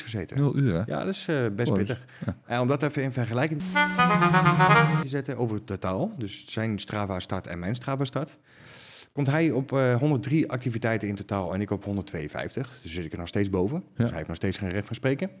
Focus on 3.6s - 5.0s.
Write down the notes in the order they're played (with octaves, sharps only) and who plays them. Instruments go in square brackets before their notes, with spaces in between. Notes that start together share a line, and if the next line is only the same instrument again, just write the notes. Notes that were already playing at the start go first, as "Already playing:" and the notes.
Already playing: [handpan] F#3
[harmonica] D4
[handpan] F3 [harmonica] B3
[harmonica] G#3
[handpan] D#3
[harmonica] F3
[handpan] D#3 [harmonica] F#3
[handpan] D3 [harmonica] F3
[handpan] D#3 [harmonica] F#3
[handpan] D3 [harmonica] G#3
[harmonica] A#3
[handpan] D#3